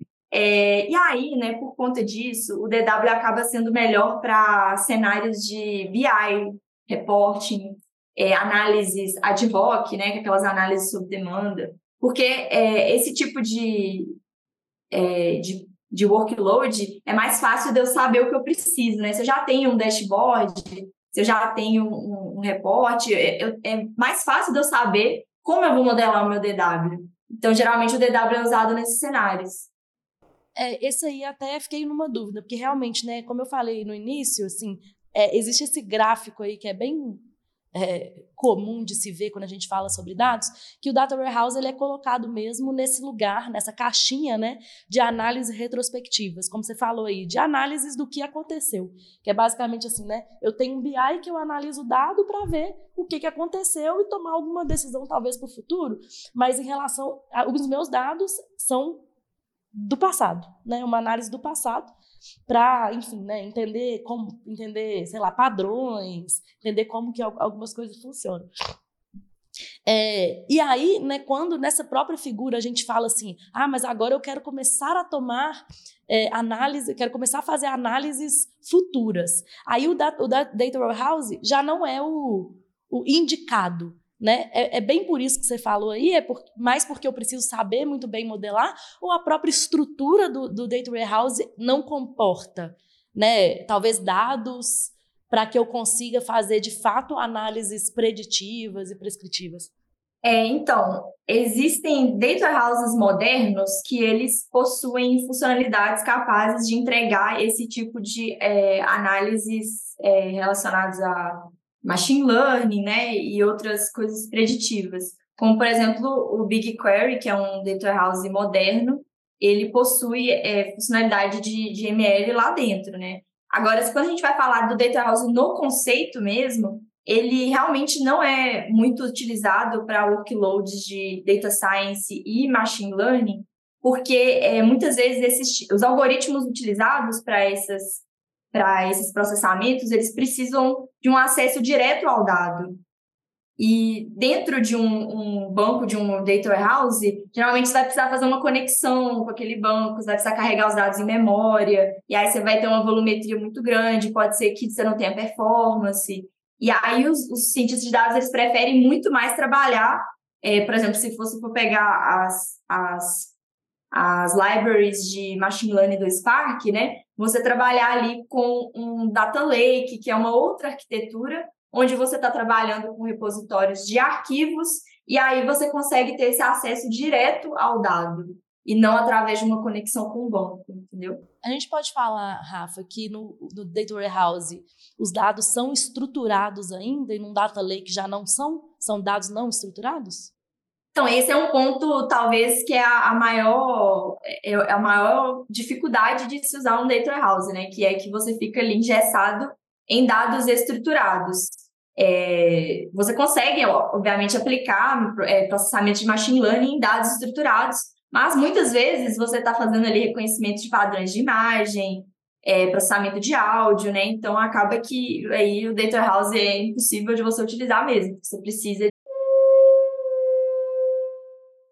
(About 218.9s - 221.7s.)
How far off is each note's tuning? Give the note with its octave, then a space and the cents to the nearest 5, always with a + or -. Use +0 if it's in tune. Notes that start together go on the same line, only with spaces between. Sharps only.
C5 +45
C5 -15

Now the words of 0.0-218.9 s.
É, e aí, né, por conta disso, o DW acaba sendo melhor para cenários de BI, reporting, é, análises ad hoc, né, aquelas análises sob demanda, porque é, esse tipo de, é, de, de workload é mais fácil de eu saber o que eu preciso, né? Se eu já tenho um dashboard, se eu já tenho um, um reporte, é, é mais fácil de eu saber como eu vou modelar o meu DW. Então, geralmente, o DW é usado nesses cenários. É, esse aí até fiquei numa dúvida, porque realmente, né, como eu falei no início, assim, é, existe esse gráfico aí que é bem é, comum de se ver quando a gente fala sobre dados, que o data warehouse ele é colocado mesmo nesse lugar, nessa caixinha, né, de análise retrospectivas, como você falou aí, de análises do que aconteceu, que é basicamente assim, né, eu tenho um BI que eu analiso o dado para ver o que, que aconteceu e tomar alguma decisão talvez para o futuro, mas em relação, a, os meus dados são do passado, né, uma análise do passado para, enfim, né, entender como, entender, sei lá, padrões, entender como que algumas coisas funcionam. É, e aí, né, quando nessa própria figura a gente fala assim, ah, mas agora eu quero começar a tomar é, análise, quero começar a fazer análises futuras. Aí o, da, o da Data Warehouse já não é o, o indicado, né? É, é, bem por isso que você falou aí, é por, mais porque eu preciso saber muito bem modelar, ou a própria estrutura do, do Data Warehouse não comporta, né? Talvez dados para que eu consiga fazer de fato análises preditivas e prescritivas. É, então, existem data warehouses modernos que eles possuem funcionalidades capazes de entregar esse tipo de é, análises é, relacionadas a machine learning, né, e outras coisas preditivas. Como, por exemplo, o BigQuery, que é um data warehouse moderno, ele possui é, funcionalidade de, de ML lá dentro, né? Agora, quando a gente vai falar do data warehouse no conceito mesmo, ele realmente não é muito utilizado para workloads de data science e machine learning, porque é, muitas vezes esses, os algoritmos utilizados para essas para esses processamentos, eles precisam de um acesso direto ao dado. E dentro de um, um, banco, de um data warehouse, geralmente você vai precisar fazer uma conexão com aquele banco, você vai precisar carregar os dados em memória, e aí você vai ter uma volumetria muito grande, pode ser que você não tenha performance. E aí os, os cientistas de dados, eles preferem muito mais trabalhar, é, por exemplo, se você for pegar as, as as libraries de machine learning do Spark, né? Você trabalhar ali com um data lake, que é uma outra arquitetura, onde você está trabalhando com repositórios de arquivos, e aí você consegue ter esse acesso direto ao dado, e não através de uma conexão com o banco, entendeu? A gente pode falar, Rafa, que no, no Data Warehouse os dados são estruturados ainda e num Data Lake já não são? São dados não estruturados? Então, esse é um ponto, talvez, que é a, maior, é, é, a maior dificuldade de se usar um data warehouse, né? Que é que você fica ali engessado em dados estruturados. É, você consegue, obviamente, aplicar é, processamento de machine learning em dados estruturados, Mas muitas vezes você está fazendo ali reconhecimento de padrões de imagem, é, processamento de áudio, né? Então acaba que aí o data house é impossível de você utilizar mesmo, você precisa